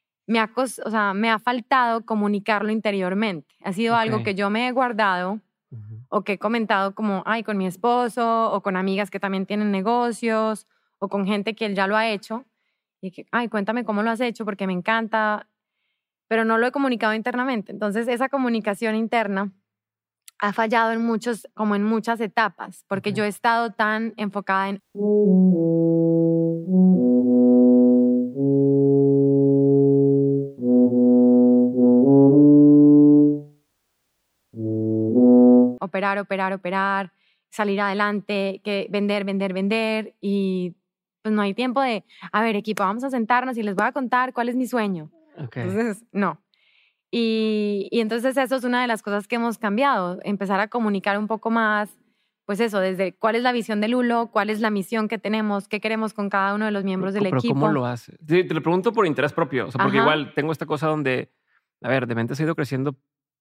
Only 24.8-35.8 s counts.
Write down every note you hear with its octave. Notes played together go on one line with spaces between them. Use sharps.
G#3
F#3
E3
F#3
B2
B2
C#3
B2
B2
B2
C#3
D3
A2
B2